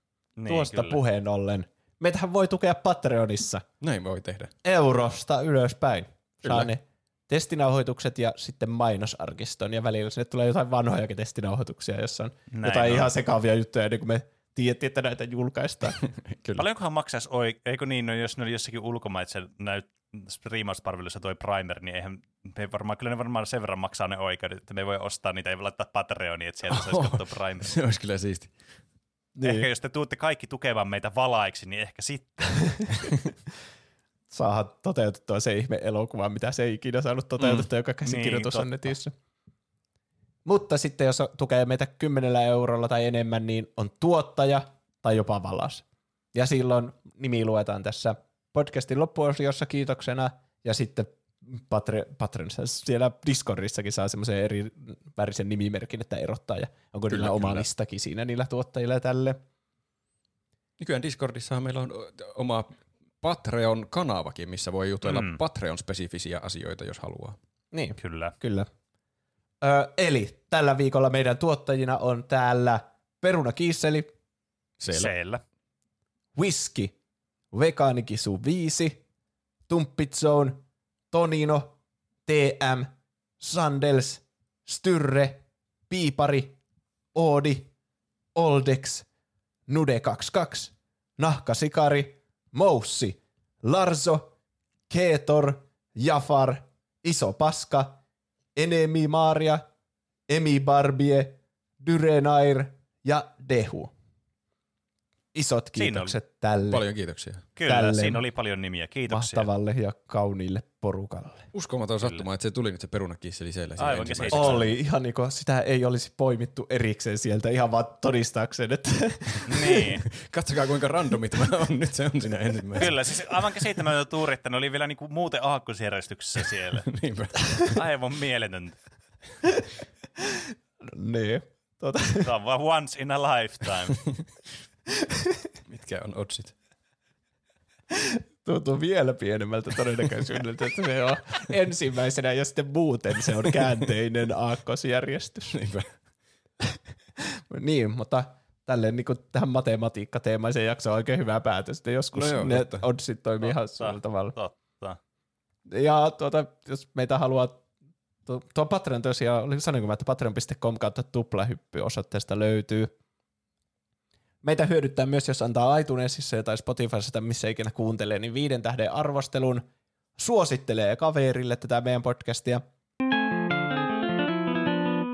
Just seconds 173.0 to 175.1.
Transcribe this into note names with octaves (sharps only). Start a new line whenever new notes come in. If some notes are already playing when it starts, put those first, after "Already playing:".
Already playing: C4
A3 G#5
F3
D3 F5
C4
G#4
A3
F4
F3
D4
F3 E4
B3
E4
F3 D4
B3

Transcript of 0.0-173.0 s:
Niin, Tuosta kyllä. puheen ollen. Meitähän voi tukea Patreonissa Näin voi tehdä. eurosta ylöspäin. Kyllä. Saa ne testinauhoitukset ja sitten mainosarkiston ja välillä sinne tulee jotain vanhojakin testinauhoituksia, jossa on Näin jotain on. ihan sekavia juttuja, niin kuin me tiedettiin, että näitä julkaistaan. Kyllä. Paljonkohan maksaisi, oi, eikö niin, no, jos ne oli jossakin ulkomaisen näyt, striimauspalvelussa toi primer, niin eihän me varmaan, kyllä ne varmaan sen verran maksaa ne oikeudet, että me ei voi ostaa niitä, ei voi laittaa Patreoniin, että sieltä saisi katsoa primer. Se olisi kyllä siisti. Niin. Ehkä jos te tuutte kaikki tukemaan meitä valaiksi, niin ehkä sitten. Saadaan toteutettua se ihme elokuva, mitä se ei ikinä saanut toteutettua, mm. joka käsikirjoitus Niin, on netissä. Mutta sitten jos tukee meitä kymmenellä eurolla tai enemmän, niin on tuottaja tai jopa valas. Ja silloin nimi luetaan tässä podcastin loppuosiossa kiitoksena ja sitten Patre, Patreonissa, siellä Discordissakin saa semmoisen eri värisen nimimerkin, että erottaa ja onko Kyllä, niillä oma kyllä. listakin siinä niillä tuottajilla ja tälle. Nykyään Discordissahan meillä on oma Patreon-kanavakin, missä voi jutella mm. Mm. Patreon-spesifisiä asioita, jos haluaa. Niin, Kyllä. Kyllä. Ö, eli tällä viikolla meidän tuottajina on täällä Peruna Kiisseli, Siellä. Siellä. Whisky, Vegaanikisu 5, Tumppit Zone, Tonino, TM, Sandels, Styrre, Piipari, Oodi, Oldex, Nude 22, Nahkasikari, Moussi, Larso, Keetor, Jafar, Iso Paska, Enemi Maria, Emi Barbie, Dyrenair ja Dehu. Isot Siinä oli kiitokset tälle Paljon kiitoksia. Kyllä, Tälleen. siinä oli paljon nimiä. Kiitoksia. mahtavalle ja kauniille porukalle. Uskomaton sattuma, että se tuli nyt se perunakisseli siellä. Aivan ensimmäiseksi. Oli ihan niin kuin sitä ei olisi poimittu erikseen sieltä ihan vaan todistaakseen, että Niin. Katsokaa kuinka randomi tämä on. Nyt se on siinä ensimmäisenä. Kyllä, siis aivan käsittämätöntä tuuri, että ne oli vielä niinku muuten aakkosjärjestyksessä siellä. Niinpä. Aivan mieletöntä. niin. Tuota, Se on vaan once in a lifetime. Mitkä on oddsit? tuntuu vielä pienemmältä todennäköisyydeltä, että se on ensimmäisenä ja sitten muuten se on käänteinen aakkosjärjestys. Niinpä. niin, mutta tälleen niin kuin tähän matematiikkateemaiseen jaksoon on oikein hyvä päätös, että joskus No no joo, ne totta. oddsit toimii ihan samalla tavalla. Totta. Ja tuota, jos meitä haluaa, tuo, tuo Patreon tosiaan, oli sanoinko mä, että patreon.com kautta tuplahyppy osoitteesta löytyy. Meitä hyödyttää myös, jos antaa iTunesissa tai Spotifyssa tai missä ikinä kuuntelee, niin viiden tähden arvostelun, suosittelee kaverille tätä meidän podcastia,